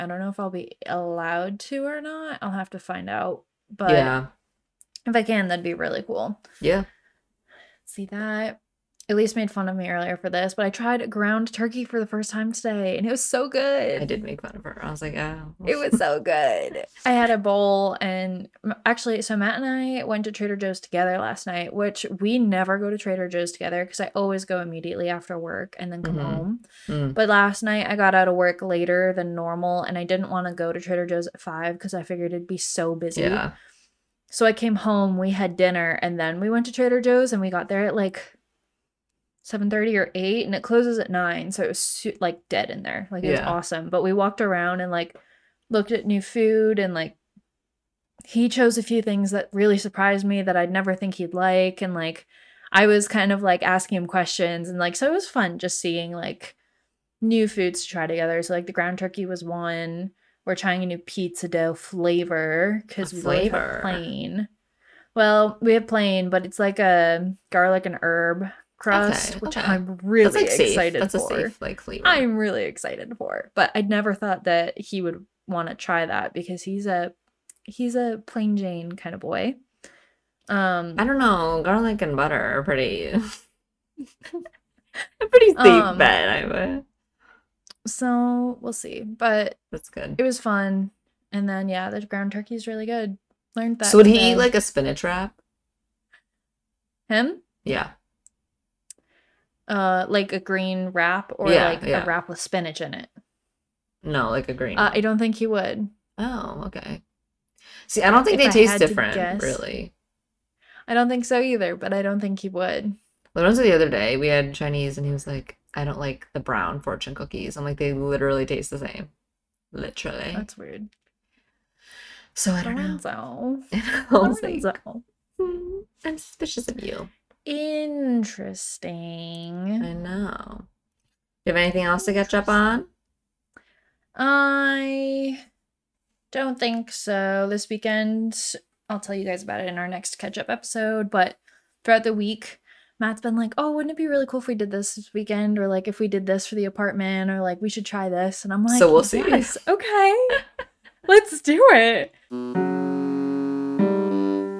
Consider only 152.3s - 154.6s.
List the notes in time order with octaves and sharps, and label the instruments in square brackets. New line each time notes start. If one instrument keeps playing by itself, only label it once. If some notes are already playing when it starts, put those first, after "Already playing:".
Already playing: [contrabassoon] B2
[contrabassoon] C#3 [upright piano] F#3
[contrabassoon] G#2 [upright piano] G3
[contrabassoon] G2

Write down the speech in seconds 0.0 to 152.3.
I don't know if I'll be allowed to or not. I'll have to find out. But yeah. if I can, that'd be really cool. Yeah. See that? Elise made fun of me earlier for this, but I tried ground turkey for the first time today and it was so good. I did make fun of her. I was like, oh. It was so good. I had a bowl, and actually, so Matt and I went to Trader Joe's together last night, which we never go to Trader Joe's together because I always go immediately after work and then come Mhm. home. Mm. But last night I got out of work later than normal, and I didn't want to go to Trader Joe's at five because I figured it'd be so busy. Yeah. So I came home, we had dinner, and then we went to Trader Joe's, and we got there at like. 7:30 or 8 and it closes at 9 so it was su- like dead in there like it was awesome but we walked around and like looked at new food and like he chose a few things that really surprised me that I'd never think he'd like and like I was kind of like asking him questions and like so it was fun just seeing like new foods to try together. So like the ground turkey was one. We're trying a new pizza dough flavor because we flavor flavor. plain. Well, we have plain, but it's like a garlic and herb crust, Okay, which okay. I'm really like excited for. safe like flavor. I'm really excited for. But I never thought that he would want to try that because he's a he's a plain Jane kind of boy. Um I don't know. Garlic and butter are pretty. a pretty safe Um, bet. I bet. so we'll see. But That's good. it was fun. And then yeah, the ground turkey is really good. Learned that. So would he eat like a spinach wrap? him? Yeah. Uh like a green wrap or Yeah, like yeah. a wrap with spinach in it. No, like a green. Uh, I don't think he would. oh, okay. See, I don't think If they I taste different, guess. really. I don't think so either, but I don't think he would. Lorenzo the other day, we had Chinese, and he was like, "I don't like the brown fortune cookies." I'm like, they literally taste the same, literally. That's weird. so I don't know. Lorenzo. I was like, Lorenzo. "Hmm, I'm suspicious of you. Interesting. I know. Do you have anything else to catch up on? I don't think so. This weekend, I'll tell you guys about it in our next catch up episode. But throughout the week, Matt's been like, "Oh, wouldn't it be really cool if we did this this weekend, or like if we did this for the apartment, or like we should try this?" And I'm like, So we'll see. Yes, okay, let's do it.